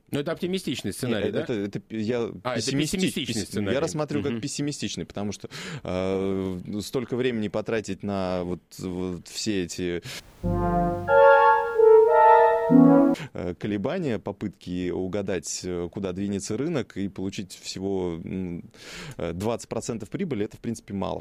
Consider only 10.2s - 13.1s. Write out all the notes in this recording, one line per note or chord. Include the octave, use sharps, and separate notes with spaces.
G1 F3 F4
A#4 C#5 G#5 A5 F6 G#6
A4 A#4
A#4 D#5 E5 A5 A#6
A#4
E3 B3 C#4